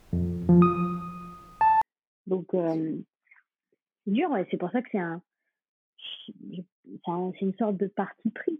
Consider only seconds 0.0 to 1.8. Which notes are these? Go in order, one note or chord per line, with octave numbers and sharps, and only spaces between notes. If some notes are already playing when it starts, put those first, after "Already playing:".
F2
F3
D#6
A5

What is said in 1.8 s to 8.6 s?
Donc euh, c'est dur, et c'est pour ça que c'est un c'est une sorte de parti pris,